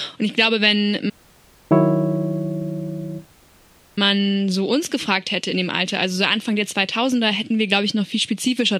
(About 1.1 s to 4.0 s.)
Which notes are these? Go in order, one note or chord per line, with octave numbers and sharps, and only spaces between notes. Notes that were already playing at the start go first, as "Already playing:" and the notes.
D#3 F#3 E4 C#5